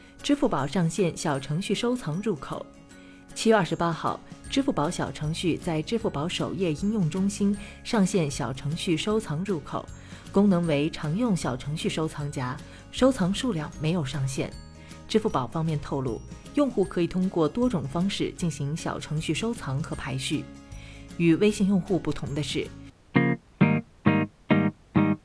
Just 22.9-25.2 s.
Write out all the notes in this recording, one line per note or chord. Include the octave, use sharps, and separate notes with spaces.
C#3 F3 A#3
G#2 D#3 G3 A#3 D#4
G#2 D#3 G3 A#3 D#4
G#2 D#3 G3 A#3 D#4
G#2 D#3 G3 A#3 D#4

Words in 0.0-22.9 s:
支付宝上线小程序收藏入口。七月二十八号。支付宝小程序在支付宝首页应用中心上线小程序收藏入口，功能为常用小程序收藏夹，收藏数量没有上限。支付宝方面透露，用户可以通过多种方式进行小程序收藏和排序。与微信用户不同的是，